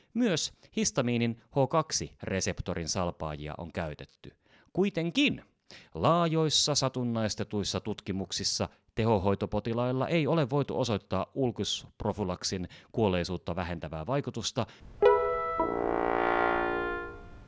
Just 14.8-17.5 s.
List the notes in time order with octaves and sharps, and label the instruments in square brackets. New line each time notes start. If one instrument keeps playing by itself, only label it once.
[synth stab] G#4 B4 [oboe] E5
[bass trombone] A#1 [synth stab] E4
[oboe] F4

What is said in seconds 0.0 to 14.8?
Myös histamiinin H2-reseptorin salpaajia on käytetty. Kuitenkin laajoissa satunnaistetuissa tutkimuksissa tehohoitopotilailla ei ole voitu osoittaa ulkusprofylaksin kuolleisuutta vähentävää vaikutusta,